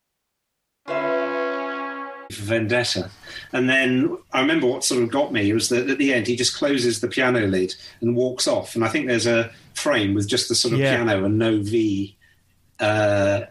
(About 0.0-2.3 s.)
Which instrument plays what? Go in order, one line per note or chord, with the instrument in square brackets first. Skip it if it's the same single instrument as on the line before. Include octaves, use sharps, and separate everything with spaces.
[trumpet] C#4 [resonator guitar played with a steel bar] F4 B4 E5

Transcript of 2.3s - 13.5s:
for Vendetta. And then I remember what sort of got me was that at the end he just closes the piano lid and walks off. And I think there's a frame with just the sort of Yeah. piano and no V uh,